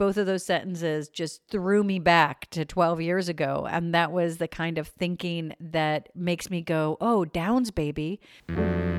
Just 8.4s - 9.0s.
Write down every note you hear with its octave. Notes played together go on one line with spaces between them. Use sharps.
E2
F2 F#3 A3 D4 F#4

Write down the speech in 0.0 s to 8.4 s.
Both of those sentences just threw me back to 12 years ago. And that was the kind of thinking that makes me go oh downs baby